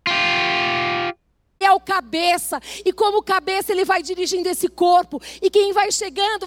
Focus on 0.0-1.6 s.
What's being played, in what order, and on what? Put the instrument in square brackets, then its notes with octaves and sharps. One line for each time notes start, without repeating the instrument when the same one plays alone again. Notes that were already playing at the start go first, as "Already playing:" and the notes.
[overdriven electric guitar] F4 G4